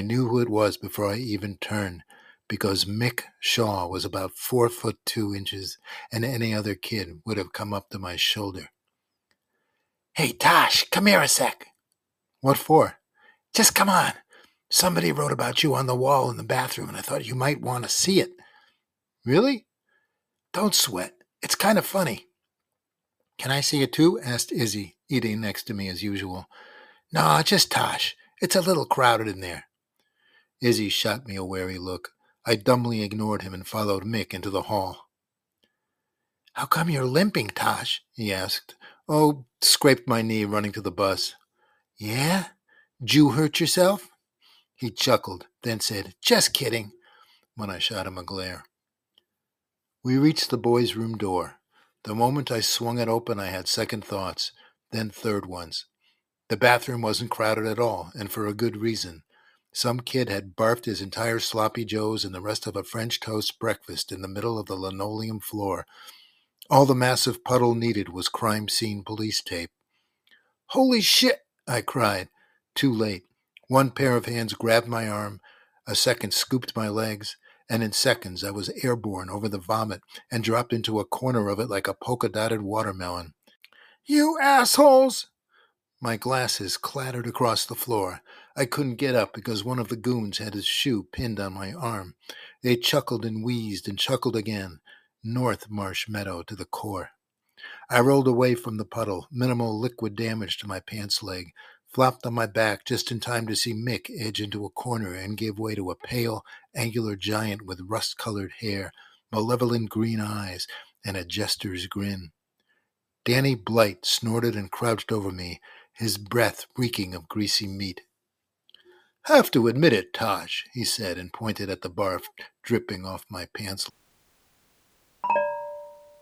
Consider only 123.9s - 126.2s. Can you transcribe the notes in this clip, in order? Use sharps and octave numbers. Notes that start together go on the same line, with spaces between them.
B5
A#5
D5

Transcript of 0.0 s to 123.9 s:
knew who it was before I even turned, because Mick Shaw was about four foot two inches, and any other kid would have come up to my shoulder. Hey, Tosh, come here a sec. What for? Just come on. Somebody wrote about you on the wall in the bathroom, and I thought you might want to see it. Really? Don't sweat. It's kind of funny. Can I see it too? asked Izzy, eating next to me as usual. No, just Tosh. It's a little crowded in there. Izzy shot me a wary look. I dumbly ignored him and followed Mick into the hall. How come you're limping, Tosh? he asked. Oh, scraped my knee running to the bus. Yeah? You hurt yourself? He chuckled, then said, Just kidding, when I shot him a glare. We reached the boys' room door. The moment I swung it open, I had second thoughts, then third ones. The bathroom wasn't crowded at all, and for a good reason. Some kid had barfed his entire sloppy joes and the rest of a French toast breakfast in the middle of the linoleum floor. All the massive puddle needed was crime scene police tape. Holy shit! I cried. Too late. One pair of hands grabbed my arm, a second scooped my legs, and in seconds I was airborne over the vomit and dropped into a corner of it like a polka dotted watermelon. You assholes! My glasses clattered across the floor. I couldn't get up because one of the goons had his shoe pinned on my arm. They chuckled and wheezed and chuckled again. North Marsh Meadow to the core. I rolled away from the puddle, minimal liquid damage to my pants leg, flopped on my back just in time to see Mick edge into a corner and give way to a pale, angular giant with rust colored hair, malevolent green eyes, and a jester's grin. Danny Blight snorted and crouched over me, his breath reeking of greasy meat. Have to admit it, Tosh, he said and pointed at the barf dripping off my pants